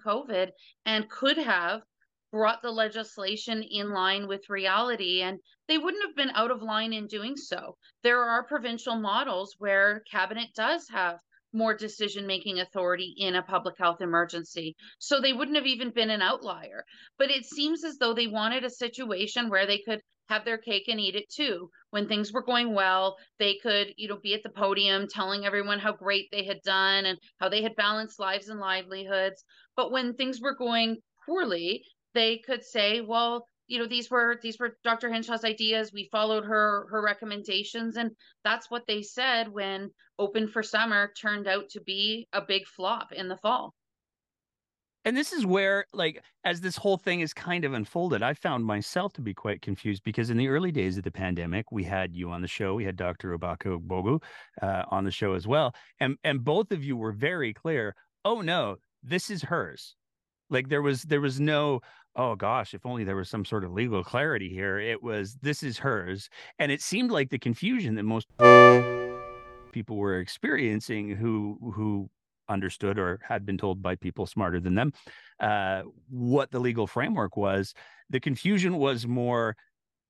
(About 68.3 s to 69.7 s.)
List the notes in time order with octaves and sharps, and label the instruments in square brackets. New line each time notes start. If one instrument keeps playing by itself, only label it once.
[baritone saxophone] B2 [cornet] D5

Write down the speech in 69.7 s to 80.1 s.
people were experiencing who who understood or had been told by people smarter than them uh, what the legal framework was. The confusion was more